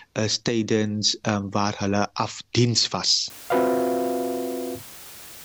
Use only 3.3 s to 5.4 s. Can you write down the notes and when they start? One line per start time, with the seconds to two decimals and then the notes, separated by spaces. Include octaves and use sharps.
3.50 C4 F4 F#4 B4 E5 F5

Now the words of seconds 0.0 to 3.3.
is tydens um, waar hulle afdiens was.